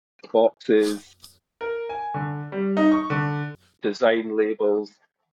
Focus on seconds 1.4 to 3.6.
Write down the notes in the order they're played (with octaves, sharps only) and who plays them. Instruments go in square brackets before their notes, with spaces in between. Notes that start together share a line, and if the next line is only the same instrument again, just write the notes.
[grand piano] A#4
G#5
D3
G3
D#4
C#6
D3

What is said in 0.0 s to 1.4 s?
boxes,